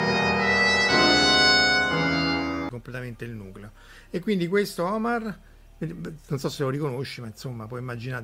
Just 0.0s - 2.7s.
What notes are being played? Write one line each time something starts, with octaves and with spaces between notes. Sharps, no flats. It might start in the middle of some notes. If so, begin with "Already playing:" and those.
Already playing: F1 E2 B2 G3 A#3 D#5
E5
D2 C3 F3 G#3 F#5
E2 C#3 E3 F5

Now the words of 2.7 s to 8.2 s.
completamente il nucleo. E quindi questo Omar, non so se lo riconosci, ma insomma, puoi immaginare